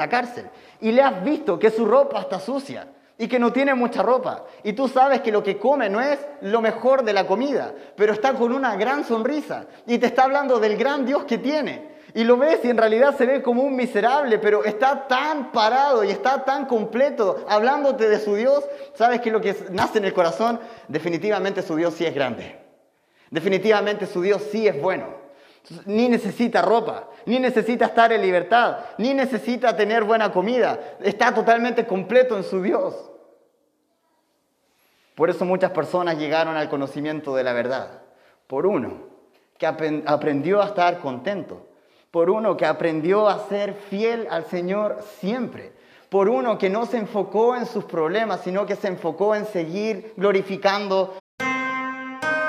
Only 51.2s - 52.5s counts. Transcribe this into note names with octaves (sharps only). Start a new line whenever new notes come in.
C4
D#4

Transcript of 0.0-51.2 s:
la cárcel. Y le has visto que su ropa está sucia y que no tiene mucha ropa. Y tú sabes que lo que come no es lo mejor de la comida, pero está con una gran sonrisa y te está hablando del gran Dios que tiene. Y lo ves y en realidad se ve como un miserable, pero está tan parado y está tan completo hablándote de su Dios. Sabes que lo que nace en el corazón, definitivamente su Dios sí es grande. Definitivamente su Dios sí es bueno ni necesita ropa, ni necesita estar en libertad, ni necesita tener buena comida. Está totalmente completo en su Dios. Por eso muchas personas llegaron al conocimiento de la verdad. Por uno, que aprendió a estar contento. Por uno, que aprendió a ser fiel al Señor siempre. Por uno, que no se enfocó en sus problemas, sino que se enfocó en seguir glorificando